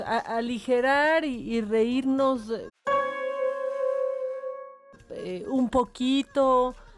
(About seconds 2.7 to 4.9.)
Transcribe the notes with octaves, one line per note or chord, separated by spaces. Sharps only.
C5 C#5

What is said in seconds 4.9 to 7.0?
eh, un poquito